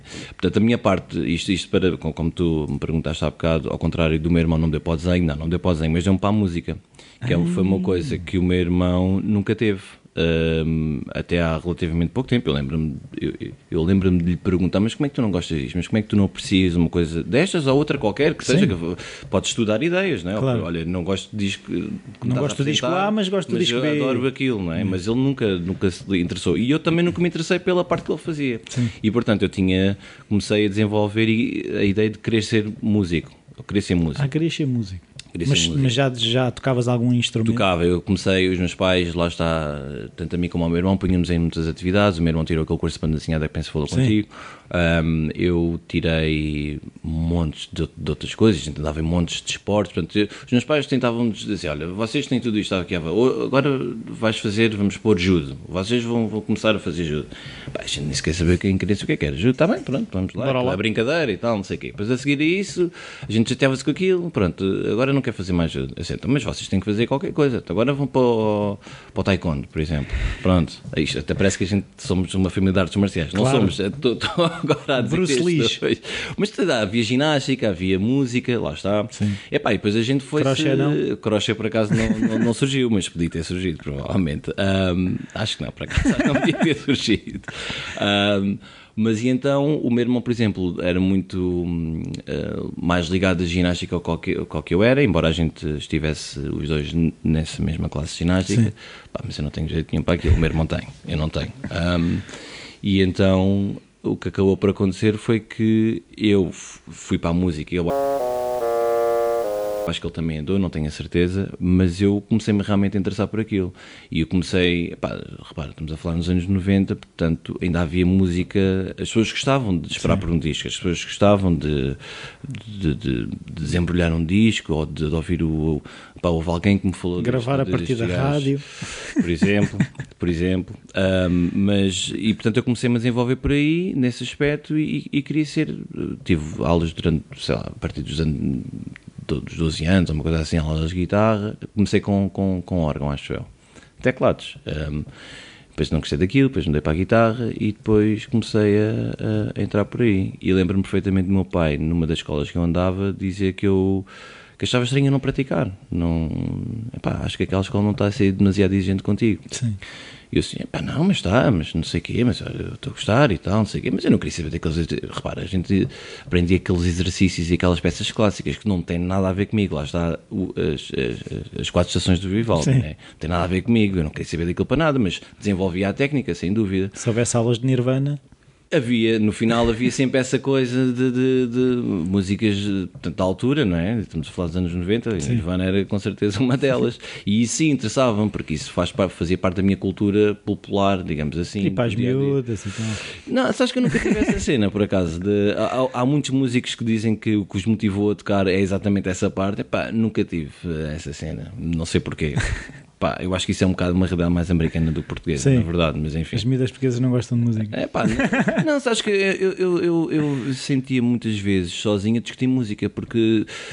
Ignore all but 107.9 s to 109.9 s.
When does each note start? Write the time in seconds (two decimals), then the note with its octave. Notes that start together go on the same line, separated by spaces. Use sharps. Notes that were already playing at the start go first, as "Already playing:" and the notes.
Already playing: C#3
108.19 B2
108.61 A#2
109.43 G#2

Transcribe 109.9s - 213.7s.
acho que ele também andou, não tenho a certeza, mas eu comecei-me realmente a interessar por aquilo. E eu comecei, pá, repara, estamos a falar nos anos 90, portanto ainda havia música, as pessoas gostavam de esperar Sim. por um disco, as pessoas gostavam de, de, de, de desembrulhar um disco ou de, de ouvir o. Pá, houve alguém que me falou gravar a partir da rádio, por exemplo, por exemplo. Um, mas e portanto eu comecei-me a desenvolver por aí nesse aspecto e, e queria ser tive aulas durante, sei lá, a partir dos anos dos 12 anos, uma coisa assim, aulas de guitarra. Comecei com, com, com órgão, acho eu. Teclados. Um, depois não gostei daquilo, depois mudei para a guitarra e depois comecei a, a entrar por aí. E lembro-me perfeitamente do meu pai, numa das escolas que eu andava, dizer que eu que achava estranho não praticar. Não, epá, acho que aquela escola não está a ser demasiado exigente contigo. Sim. E eu assim, pá, não, mas está, mas não sei o quê, mas olha, eu estou a gostar e tal, não sei o quê, mas eu não queria saber daqueles. Repara, a gente aprendia aqueles exercícios e aquelas peças clássicas que não têm nada a ver comigo. Lá está o, as, as, as, quatro estações do Vivaldi, né? não tem nada a ver comigo, eu não queria saber daquilo para nada, mas desenvolvia a técnica, sem dúvida. Se houvesse aulas de Nirvana. Havia, no final havia sempre essa coisa de, de, de músicas portanto, da altura, não é? Estamos a falar dos anos 90, sim. Nirvana era com certeza uma delas. E isso sim interessava-me, porque isso faz, fazia parte da minha cultura popular, digamos assim. E para as miúdas e tal. Não, sabes que eu nunca tive essa cena, por acaso. De, há, há, muitos músicos que dizem que o que os motivou a tocar é exatamente essa parte. Epá, nunca tive essa cena. Não sei porquê. Pá, eu acho que isso é um bocado uma realidade mais americana do que portuguesa, na verdade, mas enfim. As mídias portuguesas não gostam de música. É pá, não, não sabes que eu, eu, eu, eu, sentia muitas vezes sozinho a discutir música porque